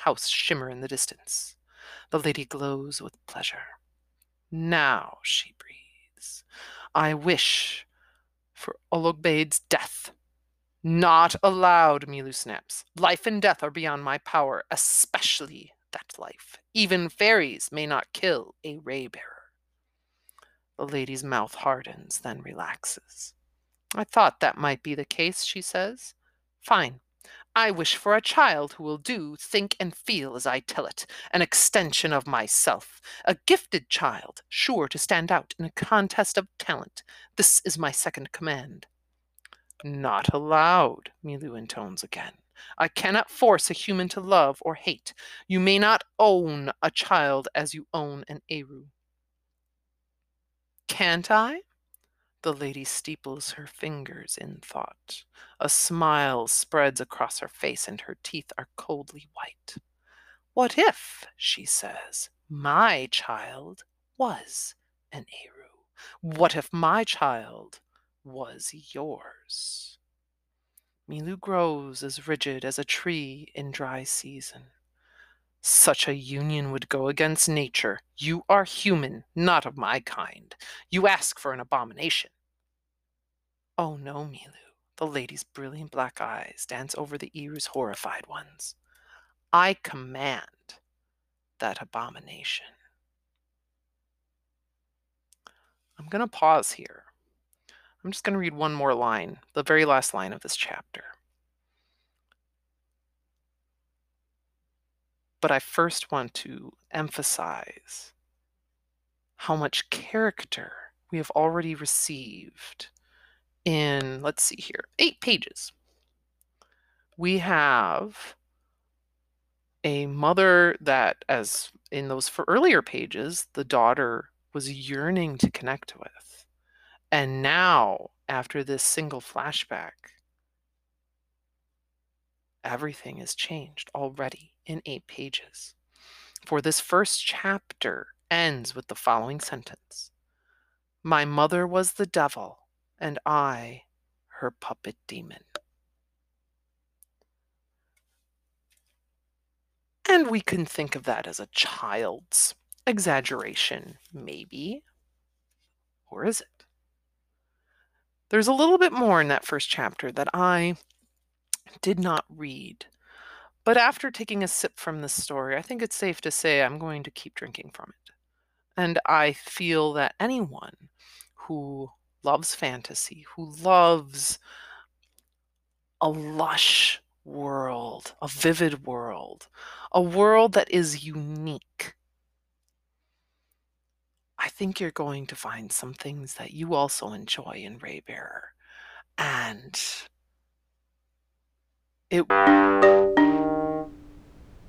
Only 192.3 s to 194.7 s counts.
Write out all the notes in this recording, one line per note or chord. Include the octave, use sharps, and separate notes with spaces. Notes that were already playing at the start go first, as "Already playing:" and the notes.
Already playing: G2
D4
G4 D5
D#3 D4